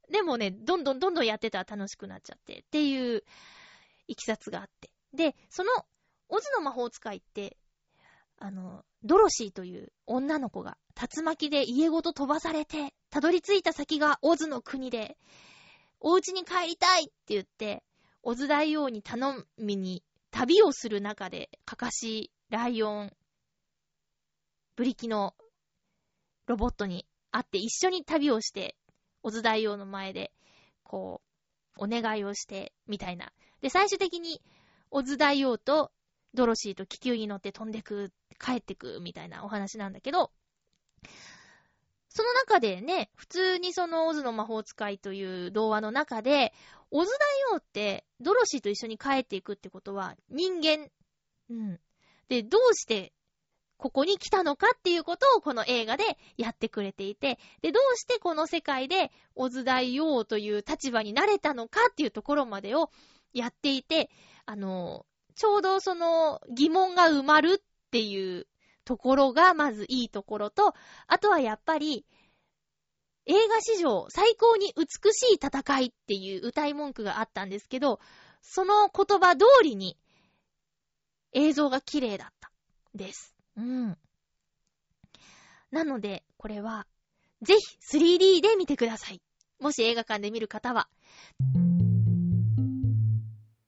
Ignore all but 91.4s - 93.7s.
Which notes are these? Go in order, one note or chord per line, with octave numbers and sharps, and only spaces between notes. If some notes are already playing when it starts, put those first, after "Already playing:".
Already playing: C3
F3
A2
F3
A2
C4
A2